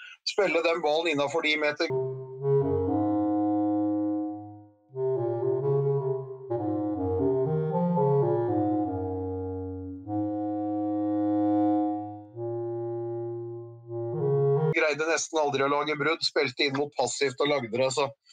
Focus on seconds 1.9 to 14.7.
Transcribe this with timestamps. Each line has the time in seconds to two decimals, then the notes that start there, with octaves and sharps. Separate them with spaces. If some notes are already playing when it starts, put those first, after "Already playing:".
Already playing: C3
2.37 C#3
2.62 F#2
2.88 G#2
4.91 C3
5.17 A#2
5.43 C3
5.61 C#3
5.81 C#3
5.99 C3
6.50 A#2
6.57 G#2
6.95 F#2
7.20 C3
7.46 D#3
7.72 F3
7.97 C#3
8.22 A#2
8.48 G#2
8.86 F#2
10.00 G#2
12.29 A#2
13.82 A#2
14.14 D#3
14.20 C#3
14.57 D#3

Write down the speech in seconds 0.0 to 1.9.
spille den ballen innafor de meter.